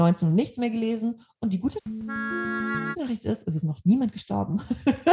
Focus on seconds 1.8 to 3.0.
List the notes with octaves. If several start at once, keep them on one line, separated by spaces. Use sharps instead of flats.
A3
A3
C#4
A3
F4
A3
A3
D#3